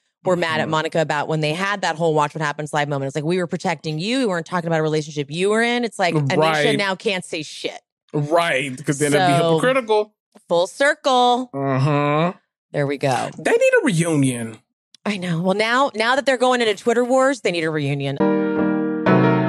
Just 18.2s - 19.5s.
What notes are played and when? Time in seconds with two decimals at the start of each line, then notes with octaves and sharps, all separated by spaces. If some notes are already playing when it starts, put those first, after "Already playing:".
Already playing: D#3 G3 A#3 A#4
18.56 D#3 G3 A#3
19.06 C3 D#3 F#3 A3 B4
19.24 A#4